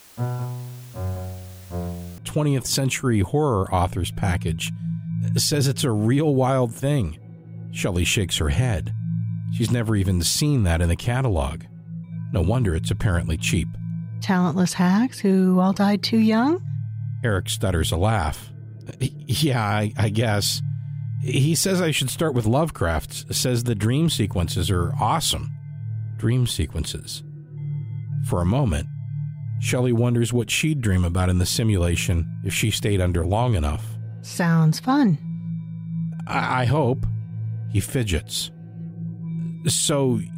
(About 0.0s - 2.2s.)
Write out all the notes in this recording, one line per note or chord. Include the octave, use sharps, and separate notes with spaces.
B2
F#2
F2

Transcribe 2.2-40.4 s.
20th Century Horror Authors package. Says it's a real wild thing. Shelley shakes her head. She's never even seen that in the catalog. No wonder it's apparently cheap. Talentless hacks who all died too young? Eric stutters a laugh. Yeah, I, I guess. He says I should start with Lovecraft, says the dream sequences are awesome. Dream sequences. For a moment, Shelley wonders what she'd dream about in the simulation if she stayed under long enough. Sounds fun. I, I hope. He fidgets. So,